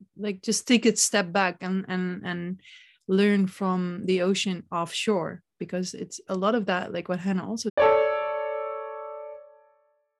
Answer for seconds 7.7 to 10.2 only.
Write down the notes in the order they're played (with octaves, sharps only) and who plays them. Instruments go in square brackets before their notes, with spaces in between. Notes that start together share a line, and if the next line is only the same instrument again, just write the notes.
[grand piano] A4 C#5 D5